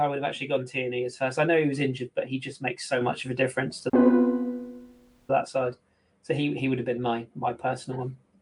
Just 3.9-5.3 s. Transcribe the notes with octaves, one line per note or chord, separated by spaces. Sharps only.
B3 C4 F4 B4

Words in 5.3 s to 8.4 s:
that side. So he he would have been my my personal one.